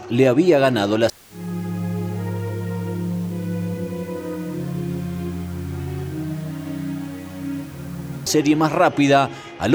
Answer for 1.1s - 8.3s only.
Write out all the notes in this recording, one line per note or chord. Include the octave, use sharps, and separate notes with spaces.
G#2 F3 G#4
G#4
G#2 F3 A#4
G#2 F3
B4
F#2 F3
D#4
F2 C#3 F3 F4
F2 C#3 F3
F#4
F#2 D#3 D#4
C#4
F#2 D#3
D#2 C#3 F3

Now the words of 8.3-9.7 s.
serie más rápida al